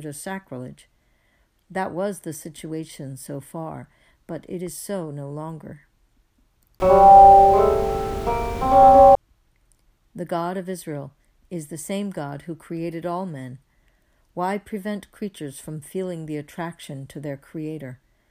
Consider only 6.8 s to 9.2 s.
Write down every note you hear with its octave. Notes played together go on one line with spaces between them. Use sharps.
F#3
G3
G#3 A3
A#3
C4
C#4
C4
C#4